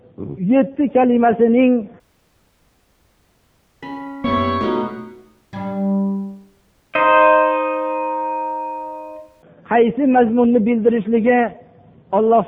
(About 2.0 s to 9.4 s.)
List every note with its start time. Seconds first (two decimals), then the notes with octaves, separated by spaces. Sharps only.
3.82 C#4 B5
4.24 F#2 G3 A#3 B3 E4 C#5
4.61 B2 A3 D#4 F#4
5.53 G3 D4
6.95 D#4 C5 D#5